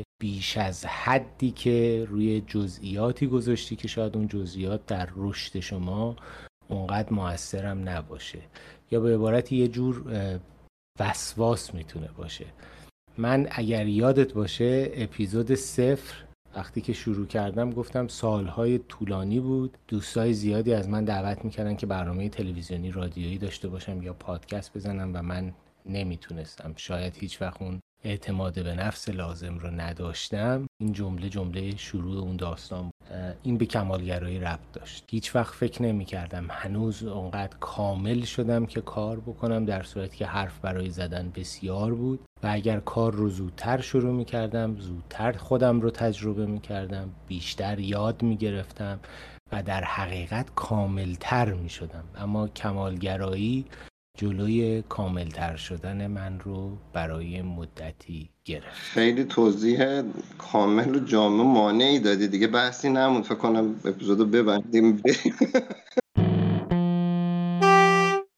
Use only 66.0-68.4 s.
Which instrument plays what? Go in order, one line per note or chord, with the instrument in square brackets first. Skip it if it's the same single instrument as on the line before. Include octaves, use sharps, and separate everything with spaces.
[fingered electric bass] G#2 E3 F#3
F3
[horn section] G4